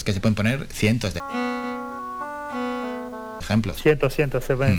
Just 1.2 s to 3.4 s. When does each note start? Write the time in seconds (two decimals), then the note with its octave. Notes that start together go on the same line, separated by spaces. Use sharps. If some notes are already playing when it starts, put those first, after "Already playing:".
Already playing: C#4
1.30 B3
1.91 F#4
2.20 D4
2.51 B3 C#4
2.82 A3
3.12 A3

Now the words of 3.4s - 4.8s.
ejemplos. Cientos, cientos, se ven